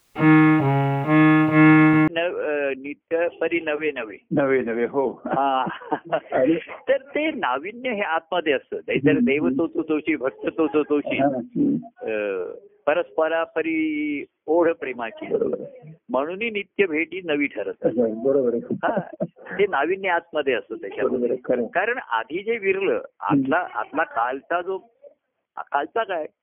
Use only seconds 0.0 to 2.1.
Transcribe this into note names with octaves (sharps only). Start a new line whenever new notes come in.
D#3
C#3
D#3
D#3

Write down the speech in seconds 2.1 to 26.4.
न अं, नित्य परी नवे नवे. नवे नवे हो. हा. तर ते नाविन्य हे आतमध्ये असतं. हम्म. देव तोच तोची भक्त तोच हम्म. अं, परस्परा परी ओढ प्रेमाची. बरोबर. आहे. म्हणूनही नित्य भेटी नवी ठरत बरोबर हा. ते नाविन्य आतमध्ये असतं त्याच्यामध्ये. कारण आधी जे विरलं आतला आतला कालचा जो कालचा काय?